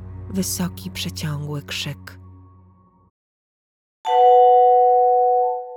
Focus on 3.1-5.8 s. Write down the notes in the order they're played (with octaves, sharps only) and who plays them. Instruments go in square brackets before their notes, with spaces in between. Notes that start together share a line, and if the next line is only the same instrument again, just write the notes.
[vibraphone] B4 F#5 A5